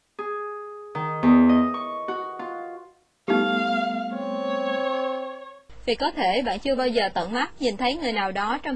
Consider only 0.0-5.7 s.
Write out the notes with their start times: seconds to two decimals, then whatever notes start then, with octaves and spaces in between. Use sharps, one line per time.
0.19 G#4
0.95 D#3
1.23 E2
1.49 D#5
1.74 C#6
2.08 F#4
2.39 F4
3.28 G3 A3 B3 D#4 G4 F5
4.13 C4 C#5